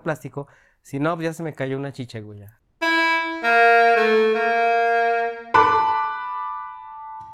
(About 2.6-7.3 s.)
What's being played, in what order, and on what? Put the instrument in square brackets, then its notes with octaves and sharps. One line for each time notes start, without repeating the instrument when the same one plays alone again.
[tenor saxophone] E4
A#3
A3
A#3
[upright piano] A5 B5 D6 F#6